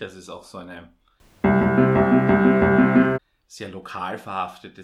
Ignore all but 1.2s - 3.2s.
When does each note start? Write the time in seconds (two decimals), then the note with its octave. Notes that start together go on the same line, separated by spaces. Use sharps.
1.44 C2
1.61 C2
1.78 C3
1.95 C2
2.12 C3
2.29 C2
2.45 C3
2.62 C2
2.78 C3
2.95 C3